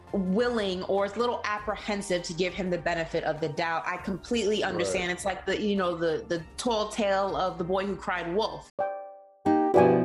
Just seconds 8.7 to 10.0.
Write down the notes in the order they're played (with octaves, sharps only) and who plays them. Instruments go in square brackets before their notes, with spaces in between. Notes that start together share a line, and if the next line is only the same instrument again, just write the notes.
[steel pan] D5 G5
[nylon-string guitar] A#3 D#4 [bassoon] G4
[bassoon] G2 [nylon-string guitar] B2 F3 E4 [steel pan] F#4 D5 G#5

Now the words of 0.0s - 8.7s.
willing or is a little apprehensive to give him the benefit of the doubt. I completely understand. Right. It's like the you know the the tall tale of the boy who cried wolf.